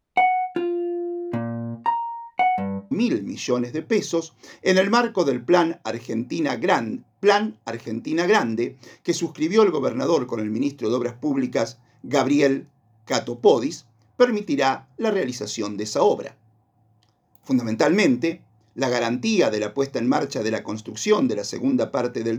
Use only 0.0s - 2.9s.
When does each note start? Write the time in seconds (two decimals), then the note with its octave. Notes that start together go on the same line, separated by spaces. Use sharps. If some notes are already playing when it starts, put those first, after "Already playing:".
0.17 F#5
0.56 F4
1.33 A#2
1.86 A#5
2.39 F#5
2.58 G2